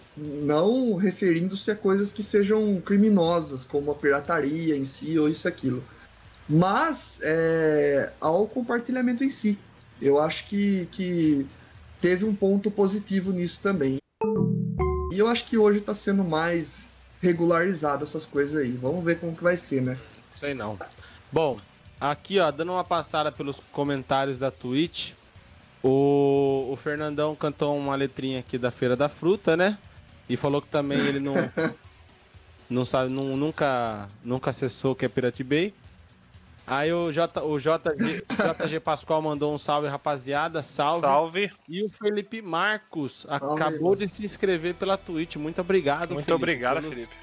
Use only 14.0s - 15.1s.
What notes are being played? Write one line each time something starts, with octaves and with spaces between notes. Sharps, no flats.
G#3 A4
B2 E3 G3
D2 F#4 C6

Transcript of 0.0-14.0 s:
Não referindo-se a coisas que sejam criminosas, como a pirataria em si ou isso aquilo, mas é, ao compartilhamento em si. Eu acho que, que teve um ponto positivo nisso também.